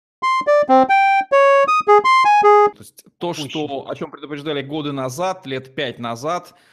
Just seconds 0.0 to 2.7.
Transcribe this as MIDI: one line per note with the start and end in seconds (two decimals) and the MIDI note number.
0.23 0.40 84
0.47 0.62 74
0.69 0.83 60
0.89 1.20 79
1.32 1.64 73
1.68 1.80 87
1.88 1.98 68
2.05 2.24 84
2.25 2.41 80
2.43 2.66 68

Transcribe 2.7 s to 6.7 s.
То есть то, упущено. что, о чем предупреждали годы назад, лет пять назад,